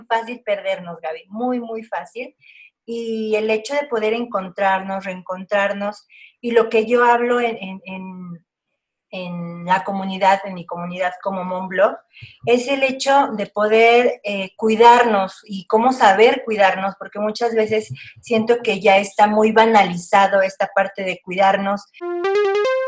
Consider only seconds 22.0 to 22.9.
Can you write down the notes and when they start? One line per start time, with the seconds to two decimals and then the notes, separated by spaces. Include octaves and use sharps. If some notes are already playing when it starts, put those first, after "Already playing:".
Already playing: F4
22.24 G4
22.35 G#4
22.45 G4
22.55 G#4
22.65 C5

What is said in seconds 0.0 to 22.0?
fácil perdernos, Gaby, muy, muy fácil. Y el hecho de poder encontrarnos, reencontrarnos, y lo que yo hablo en, en la comunidad, en mi comunidad como Monblog, es el hecho de poder eh, cuidarnos y cómo saber cuidarnos, porque muchas veces siento que ya está muy banalizado esta parte de cuidarnos